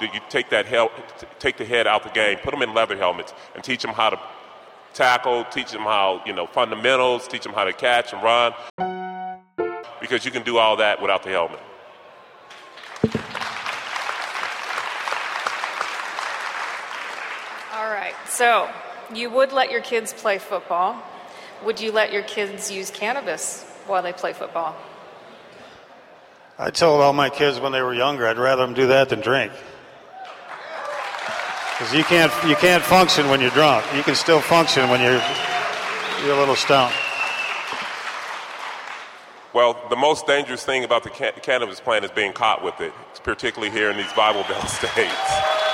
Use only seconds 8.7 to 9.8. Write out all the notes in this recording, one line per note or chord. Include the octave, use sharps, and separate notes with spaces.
F#3 F#5
F4 A4